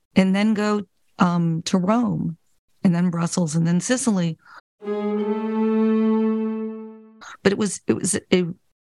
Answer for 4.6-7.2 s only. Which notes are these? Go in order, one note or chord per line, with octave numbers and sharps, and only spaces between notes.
G#3 G#4
A3 A4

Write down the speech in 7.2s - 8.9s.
But it was it was it, it